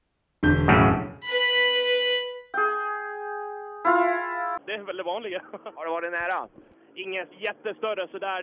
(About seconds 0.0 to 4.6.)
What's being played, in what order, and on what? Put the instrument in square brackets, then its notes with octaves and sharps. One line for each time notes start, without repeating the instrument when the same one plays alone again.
[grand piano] E1 D3 G6
[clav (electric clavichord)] F#2 A2 C#3
[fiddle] B4 B5
[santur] G#4 G5
E4 F4 F5